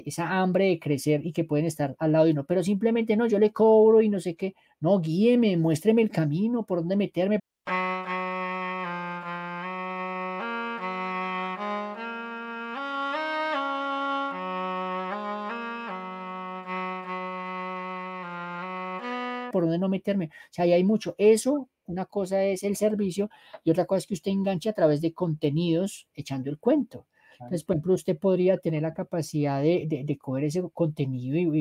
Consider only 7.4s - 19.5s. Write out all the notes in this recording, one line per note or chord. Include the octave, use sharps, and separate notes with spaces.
F#3
F#3
F3
F3
F#3
A#3
F#3
G#3
A#3
C#4
D#4
C#4
F#3
G#3
A#3
F#3
F#3
F#3
F3
F#3
B3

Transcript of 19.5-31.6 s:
por dónde no meterme, o sea, ahí hay mucho, eso, una cosa es el servicio y otra cosa es que usted enganche a través de contenidos echando el cuento. Entonces, por ejemplo, usted podría tener la capacidad de, de, de coger ese contenido y,